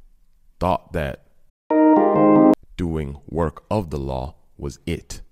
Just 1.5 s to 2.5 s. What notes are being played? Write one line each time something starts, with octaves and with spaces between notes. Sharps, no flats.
D#4 A#4
G#3 F4 G4
D#3 G#3 C5
C4 D#4 G4